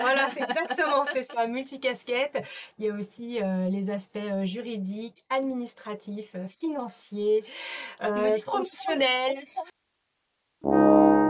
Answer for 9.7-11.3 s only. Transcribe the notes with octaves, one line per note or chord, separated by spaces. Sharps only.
C#2 D#4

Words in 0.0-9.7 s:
voilà, c'est exactement, c'est ça, multicasquette. Il y a aussi euh, les aspects euh, juridiques, administratifs, euh, financiers, professionnels.